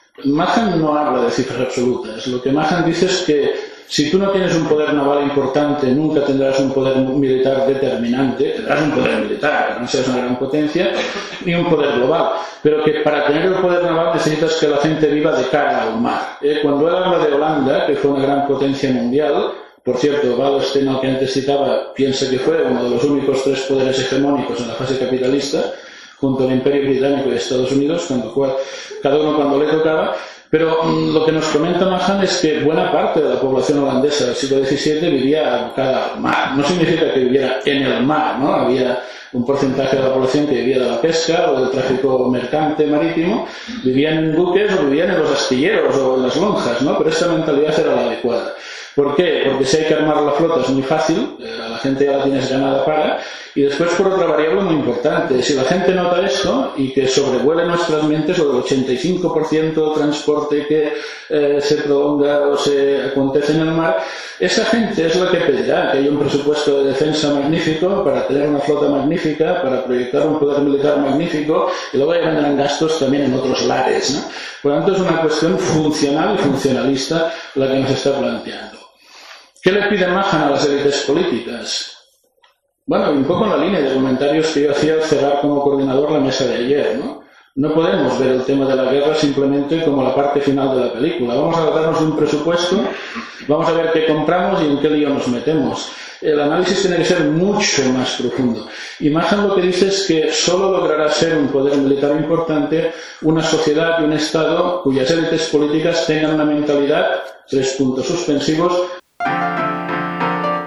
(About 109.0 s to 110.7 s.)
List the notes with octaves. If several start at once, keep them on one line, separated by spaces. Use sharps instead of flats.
F5
F2 D3 G5
F5
F2 D3 E5
F2 D3
F2 D3 A#4
D5